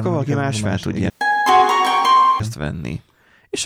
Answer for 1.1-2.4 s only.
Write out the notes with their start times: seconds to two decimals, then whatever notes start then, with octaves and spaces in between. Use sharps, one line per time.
1.21 G#5
1.46 F#4 G#4 C6
1.69 A#5 C#6
1.85 G5 C#6
2.05 C6